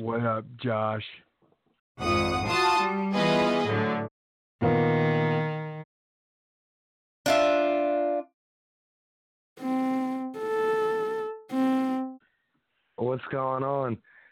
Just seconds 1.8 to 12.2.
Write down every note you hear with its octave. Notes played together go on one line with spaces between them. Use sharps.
G#1 F2 F#5 D#6
F4 F#4 A5 C6 D#6
G3
E3 B3 F4 G#4 B4 D#5
A2 D3 F#3
A#2 D#3 A#3 B3
D4 F4 E5
C4
A4
C4